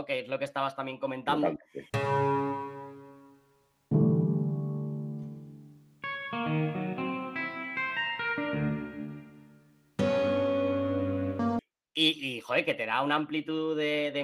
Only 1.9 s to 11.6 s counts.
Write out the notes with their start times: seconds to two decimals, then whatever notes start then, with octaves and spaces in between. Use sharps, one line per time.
1.94 C#3
3.91 D3 E3 G3 A3
6.04 C#5
6.33 A#3
6.46 D#3
6.75 F#3
6.98 C4
7.36 E4
7.77 C5
7.97 A#5
8.19 A#4
8.38 D4
8.53 D2
9.99 G2 B3 C#4
11.39 A#3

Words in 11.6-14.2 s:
Y, y, joder, que te da una amplitud de, de